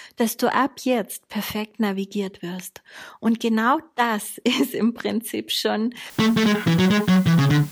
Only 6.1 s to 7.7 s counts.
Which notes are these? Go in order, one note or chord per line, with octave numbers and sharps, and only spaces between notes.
A3
A3
G#3
E3
F#3
G#3
F#3
E3
C#3
D3